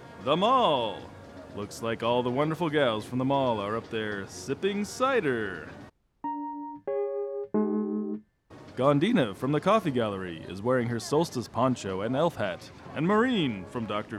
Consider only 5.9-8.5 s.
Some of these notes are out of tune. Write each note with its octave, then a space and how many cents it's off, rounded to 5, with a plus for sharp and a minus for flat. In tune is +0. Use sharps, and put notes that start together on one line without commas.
D4 -20 A#5 +0
G#4 -40 C#5 +0
G#3 +40 D#4 +0 G4 -20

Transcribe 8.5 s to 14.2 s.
Gondina from the Coffee Gallery is wearing her solstice poncho and elf hat, and Maureen from Dr.